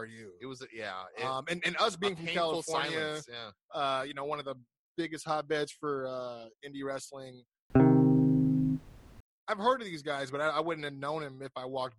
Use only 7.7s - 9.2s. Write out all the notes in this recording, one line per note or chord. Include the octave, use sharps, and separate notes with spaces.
C3 D#3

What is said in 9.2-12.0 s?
I've heard of these guys, but I, I wouldn't have known them if I walked